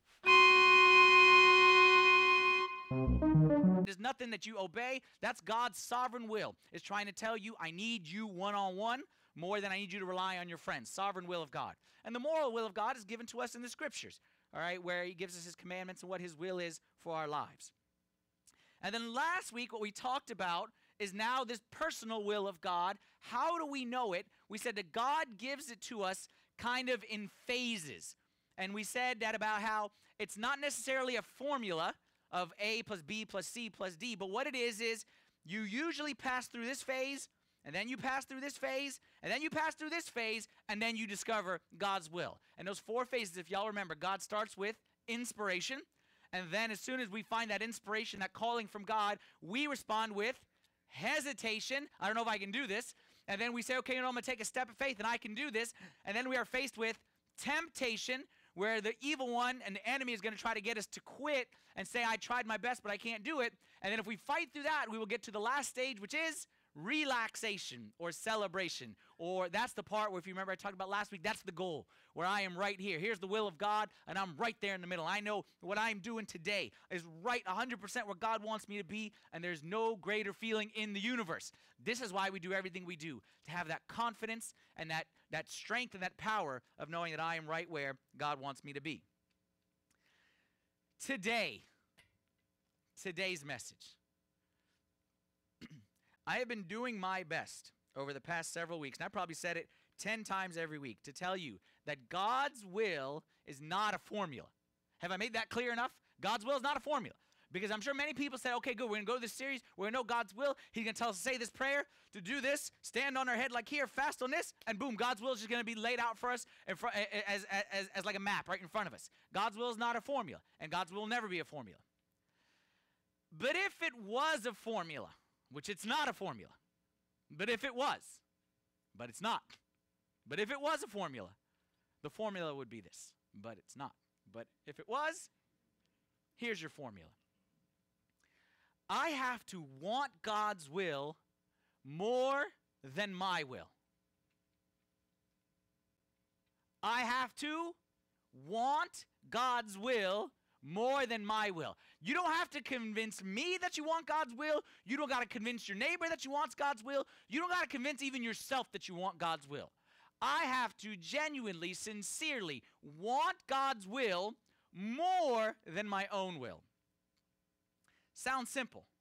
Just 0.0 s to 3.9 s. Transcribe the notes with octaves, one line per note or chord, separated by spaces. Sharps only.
F#4 C6 D#7
C3
B1
D#4
D#3
D4
F#3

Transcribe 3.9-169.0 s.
There's nothing that you obey. That's God's sovereign will. Is trying to tell you, I need you one on one more than I need you to rely on your friends. Sovereign will of God. And the moral will of God is given to us in the scriptures, all right, where He gives us His commandments and what His will is for our lives. And then last week, what we talked about is now this personal will of God. How do we know it? We said that God gives it to us kind of in phases. And we said that about how it's not necessarily a formula of A plus B plus C plus D, but what it is is you usually pass through this phase and then you pass through this phase, and then you pass through this phase, and then you discover God's will. And those four phases, if y'all remember, God starts with inspiration, and then as soon as we find that inspiration, that calling from God, we respond with hesitation. I don't know if I can do this. And then we say, okay, you know, I'm going to take a step of faith, and I can do this. And then we are faced with temptation, where the evil one and the enemy is going to try to get us to quit and say, I tried my best, but I can't do it. And then if we fight through that, we will get to the last stage, which is relaxation or celebration. Or that's the part where, if you remember, I talked about last week, that's the goal, where I am right here. Here's the will of God, and I'm right there in the middle. I know what I'm doing today is right 100% where God wants me to be, and there's no greater feeling in the universe. This is why we do everything we do, to have that confidence and that, that strength and that power of knowing that I am right where God wants me to be. Today, today's message. I have been doing my best over the past several weeks, and I probably said it 10 times every week, to tell you that God's will is not a formula. Have I made that clear enough? God's will is not a formula. Because I'm sure many people say, okay, good, we're going to go to this series. We're going to know God's will. He's going to tell us to say this prayer, to do this, stand on our head like here, fast on this, and boom, God's will is just going to be laid out for us fr- as, as, as, as like a map right in front of us. God's will is not a formula, and God's will will never be a formula. But if it was a formula, which it's not a formula, but if it was, but it's not, but if it was a formula, the formula would be this, but it's not. But if it was, here's your formula I have to want God's will more than my will. I have to want God's will more than my will. You don't have to convince me that you want God's will. You don't got to convince your neighbor that you want God's will. You don't got to convince even yourself that you want God's will. I have to genuinely, sincerely want God's will more than my own will. Sounds simple.